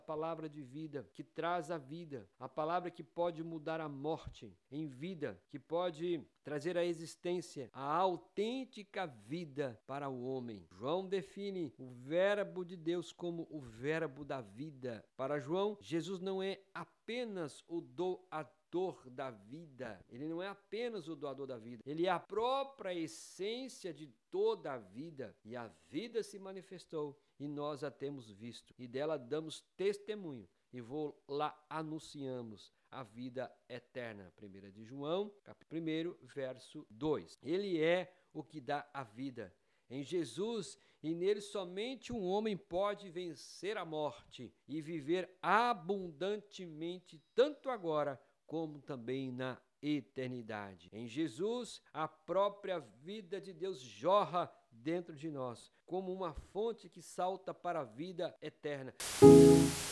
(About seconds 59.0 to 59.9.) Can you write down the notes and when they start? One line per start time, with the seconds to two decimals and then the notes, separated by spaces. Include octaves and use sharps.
59.22 E2 C#3 E3 G#4